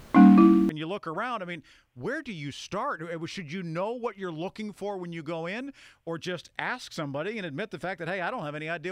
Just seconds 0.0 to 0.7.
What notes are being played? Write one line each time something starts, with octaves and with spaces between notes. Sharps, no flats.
G3 A#3 C#4 D#4
E4